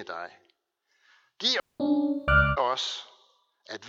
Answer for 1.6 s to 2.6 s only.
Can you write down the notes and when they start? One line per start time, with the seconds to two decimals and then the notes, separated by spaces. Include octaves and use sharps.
1.80 C#4 D4
2.28 C#2 D5 D6 F6 F#6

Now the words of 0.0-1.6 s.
dig. Giv